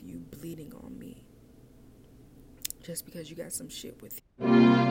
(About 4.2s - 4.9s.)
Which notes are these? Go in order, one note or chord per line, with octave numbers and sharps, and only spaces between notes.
C3 G3 A#3 F4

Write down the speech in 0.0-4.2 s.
you bleeding on me? Just because you got some shit with